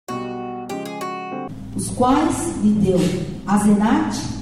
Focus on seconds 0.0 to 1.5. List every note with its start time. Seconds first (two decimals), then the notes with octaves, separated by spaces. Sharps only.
0.08 B1 B2 G3 F#4
0.69 C#3 F3 G#3 G4
0.85 G#4
1.01 F#4
1.31 D3 G3 C4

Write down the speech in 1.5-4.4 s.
os quais lhe deu Azenate,